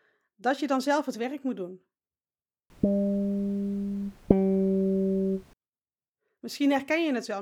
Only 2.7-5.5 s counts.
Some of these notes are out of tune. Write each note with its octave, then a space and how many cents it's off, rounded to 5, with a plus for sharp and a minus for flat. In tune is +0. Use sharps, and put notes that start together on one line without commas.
G3 +30
G3 -35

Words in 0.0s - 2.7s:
dat je dan zelf het werk moet doen.